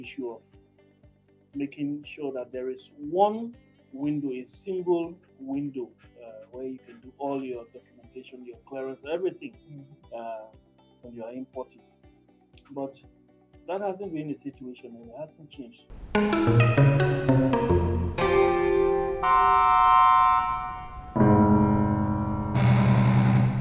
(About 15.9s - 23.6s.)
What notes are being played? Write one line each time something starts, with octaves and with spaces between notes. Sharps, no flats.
G#3
E4
A#2
D#5
C#3
F#4
C3
A#3
F2
F3 G4
F#5 A#5 C6 D6 E6
F1 G#2
B1 G3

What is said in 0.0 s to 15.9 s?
issue of making sure that there is one window, a single window, uh, where you can do all your documentation, your clearance, everything uh, when you are importing. But that hasn't been the situation and it hasn't changed